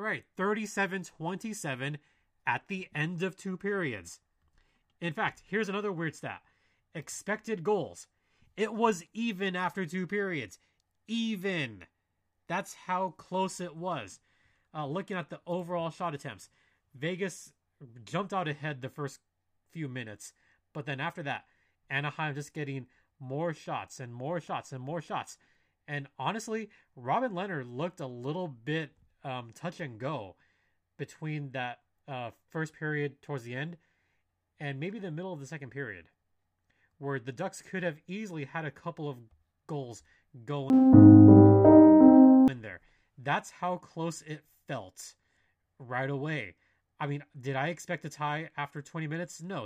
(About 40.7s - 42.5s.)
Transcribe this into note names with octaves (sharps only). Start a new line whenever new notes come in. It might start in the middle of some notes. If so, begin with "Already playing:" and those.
Already playing: C4
G#2
G3
D#4
C4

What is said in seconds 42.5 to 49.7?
in there. That's how close it felt right away. I mean, did I expect a tie after 20 minutes? No.